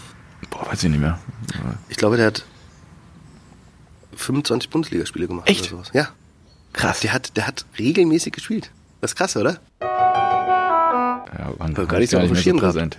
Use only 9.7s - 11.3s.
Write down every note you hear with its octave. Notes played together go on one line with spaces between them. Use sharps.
F#4 D#5
F#5
G5
F#5
F#4 F#5
E4
B3